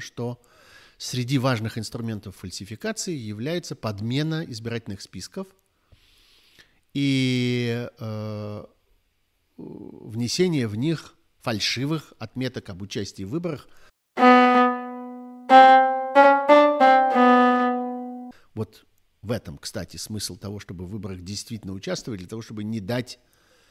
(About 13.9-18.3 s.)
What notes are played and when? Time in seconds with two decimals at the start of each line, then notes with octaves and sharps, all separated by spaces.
14.19 B3
15.51 C4
16.16 C#4
16.49 D4
16.80 C4
17.13 B3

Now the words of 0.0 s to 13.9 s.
что среди важных инструментов фальсификации является подмена избирательных списков. И э, внесение в них фальшивых отметок об участии в выборах.